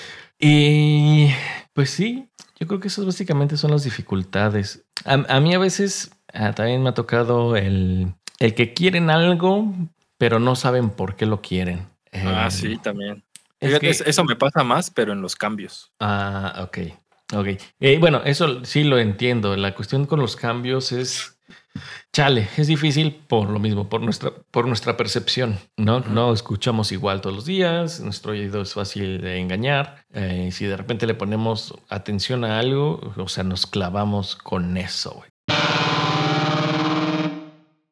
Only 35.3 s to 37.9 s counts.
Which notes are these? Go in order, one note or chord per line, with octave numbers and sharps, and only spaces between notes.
D#3 D4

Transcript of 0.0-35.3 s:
Y pues sí, yo creo que esas básicamente son las dificultades. A, a mí a veces ah, también me ha tocado el, el que quieren algo, pero no saben por qué lo quieren. Ah, Eh, sí, también. es Fíjate, que- es- Eso me pasa más, pero en los cambios. Ah, ok. Ok. Eh, bueno, eso sí lo entiendo. La cuestión con los cambios es. Chale, es difícil por lo mismo, por nuestra, por nuestra percepción. No, no escuchamos igual todos los días. Nuestro oído es fácil de engañar. Eh, si de repente le ponemos atención a algo, o sea, nos clavamos con eso,